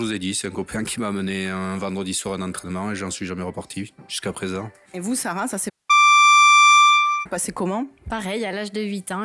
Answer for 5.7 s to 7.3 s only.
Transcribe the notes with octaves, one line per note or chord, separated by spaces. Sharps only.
D6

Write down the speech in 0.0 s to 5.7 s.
vous ai dit, c'est un copain qui m'a amené un vendredi soir un entraînement et j'en suis jamais reparti jusqu'à présent. Et vous, Sarah, ça s'est